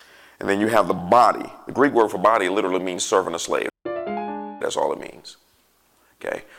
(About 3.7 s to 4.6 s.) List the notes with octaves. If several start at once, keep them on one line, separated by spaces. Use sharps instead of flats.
F4 D5
E5
G#3 F5
G#5
D4